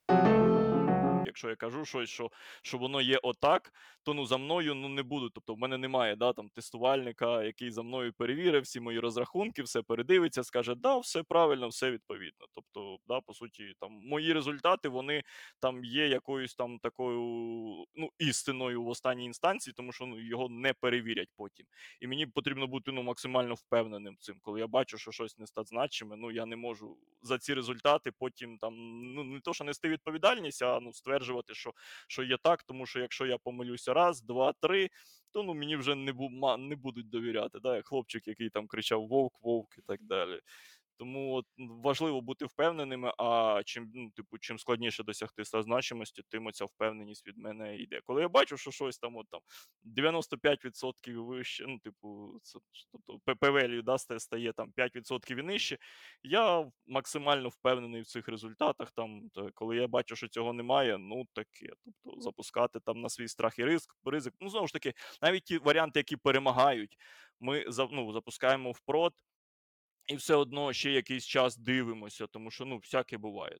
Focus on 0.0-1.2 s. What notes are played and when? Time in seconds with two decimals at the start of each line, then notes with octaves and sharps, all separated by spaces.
0.09 C3 F3 F#3 F#4
0.25 C#2 A3 A4
0.41 C3 F3
0.56 C#2
0.72 C#3 F3
0.87 C#2 F#3 F#4
1.03 C#3 F3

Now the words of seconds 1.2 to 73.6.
Якщо я кажу щось, що що воно є отак, то ну за мною ну не буду. Тобто, в мене немає да, там тестувальника, який за мною перевірив всі мої розрахунки, все передивиться, скаже, да, все правильно, все відповідно. Тобто, да, по суті, там мої результати вони там є якоюсь там такою ну, істиною в останній інстанції, тому що ну, його не перевірять потім. І мені потрібно бути ну, максимально впевненим цим. Коли я бачу, що щось не статзначиме, ну я не можу за ці результати потім там ну не то, що нести відповідальність, а ну стверджувати, що що є так, тому що якщо я помилюся раз, два, три, то ну мені вже не бу, не будуть довіряти. Да? Хлопчик, який там кричав Вовк, Вовк і так далі. Тому от, важливо бути впевненими. А чим ну, типу, чим складніше досягти значимості, тим оця впевненість від мене йде. Коли я бачу, що щось там от, там 95% вище, ну, типу, тобто ППВ да, стає там 5% і нижче, я максимально впевнений в цих результатах. Там, то, Коли я бачу, що цього немає, ну таке. Тобто запускати там на свій страх і ризик. ризик. Ну, знову ж таки, навіть ті варіанти, які перемагають, ми ну, запускаємо в прод. І все одно ще якийсь час дивимося, тому що ну всяке буває.